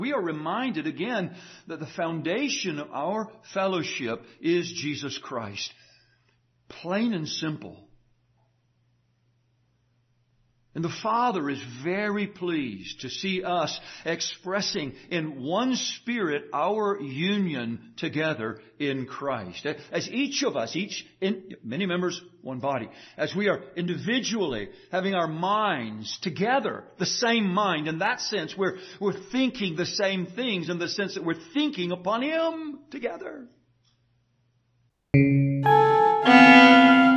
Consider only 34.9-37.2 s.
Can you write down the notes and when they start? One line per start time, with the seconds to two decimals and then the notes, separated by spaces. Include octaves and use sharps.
35.14 C#3
35.66 A4 G#5
36.26 B3 C4 F5